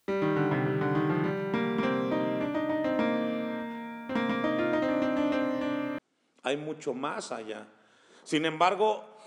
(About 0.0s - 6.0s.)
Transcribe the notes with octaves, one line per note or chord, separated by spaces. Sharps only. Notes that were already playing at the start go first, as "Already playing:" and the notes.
G3
D#3
D3
C3
C3
D3
D#3
F3
G3
A#3
A#3
C4
D#4
D4
D#4
D#4
C4
A#3
C4
A#3
A#3
D#4
F4
D#4
C4
D4
C4
D4
C4
D4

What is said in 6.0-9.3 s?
Hay mucho más allá. Sin embargo,